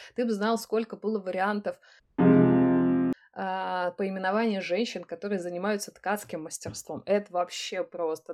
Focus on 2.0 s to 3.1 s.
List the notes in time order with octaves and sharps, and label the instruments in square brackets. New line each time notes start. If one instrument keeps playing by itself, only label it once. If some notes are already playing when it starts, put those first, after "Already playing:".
[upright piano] C3 F3 G#3